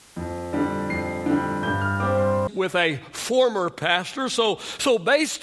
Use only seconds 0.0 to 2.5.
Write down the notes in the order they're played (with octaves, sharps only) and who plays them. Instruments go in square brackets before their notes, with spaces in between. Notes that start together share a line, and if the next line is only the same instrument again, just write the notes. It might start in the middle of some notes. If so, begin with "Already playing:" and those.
[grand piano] F2
D3 G3
F2 C7
D3 G3
G2 G6
F6
G3 C4 D6
C6